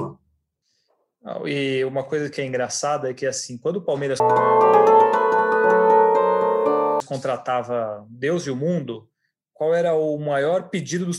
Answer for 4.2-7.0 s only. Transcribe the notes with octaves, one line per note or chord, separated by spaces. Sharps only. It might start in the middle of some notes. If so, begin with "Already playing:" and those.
Already playing: B2 F#3 A4
B4
A3 C5
F#3 G4
G#4
A3 A4
A#4
A3 B4
B4
A3
D#5
F#3
A4
F#3 A#4
F#3 C5
A3
D3 D5